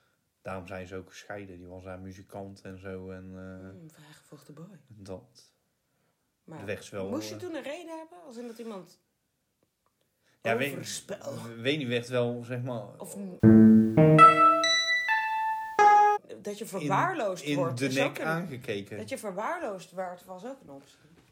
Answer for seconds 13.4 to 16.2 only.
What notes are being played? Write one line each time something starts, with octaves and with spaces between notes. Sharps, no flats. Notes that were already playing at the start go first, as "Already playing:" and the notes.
A2
D#3
E5
B6
A5
G#4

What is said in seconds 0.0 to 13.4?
Daarom zijn ze ook gescheiden. Die was daar muzikant en zo en eh, Hmm, vrijgevochten boy. dat. Maar De weg is wel, moest je eh, toen een reden hebben? Als in dat iemand Ja, weet, overspel... weet niet, werd wel, zeg maar, Of